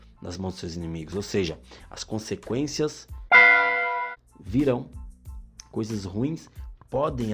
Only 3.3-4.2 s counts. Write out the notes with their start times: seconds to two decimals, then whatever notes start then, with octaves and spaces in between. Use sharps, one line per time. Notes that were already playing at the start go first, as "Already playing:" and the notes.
3.32 B4 F5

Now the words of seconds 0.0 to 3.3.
nas mãos dos seus inimigos. Ou seja, as consequências